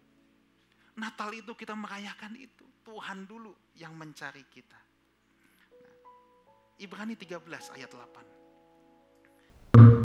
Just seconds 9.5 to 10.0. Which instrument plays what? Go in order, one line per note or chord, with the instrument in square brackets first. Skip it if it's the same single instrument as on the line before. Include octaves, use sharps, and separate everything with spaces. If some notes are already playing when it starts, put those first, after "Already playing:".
[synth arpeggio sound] A#2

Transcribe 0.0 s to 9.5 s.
Natal itu kita merayakan itu. Tuhan dulu yang mencari kita. Nah, Ibrani 13 ayat 8.